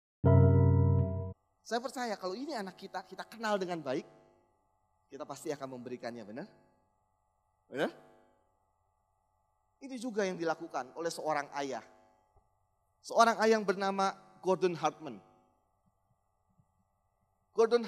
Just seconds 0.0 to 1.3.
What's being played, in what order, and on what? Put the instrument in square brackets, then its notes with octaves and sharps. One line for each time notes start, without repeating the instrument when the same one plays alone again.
[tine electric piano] F#2 C3 A#4 E5 B5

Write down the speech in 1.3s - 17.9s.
Saya percaya kalau ini anak kita, kita kenal dengan baik, kita pasti akan memberikannya, benar? Benar? Ini juga yang dilakukan oleh seorang ayah. Seorang ayah yang bernama Gordon Hartman. Gordon